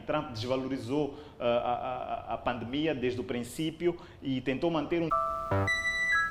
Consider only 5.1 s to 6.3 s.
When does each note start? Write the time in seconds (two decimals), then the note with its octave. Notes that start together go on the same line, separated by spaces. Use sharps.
5.11 E5 D6 E6
5.51 G2
5.67 B6
6.12 E6 G#6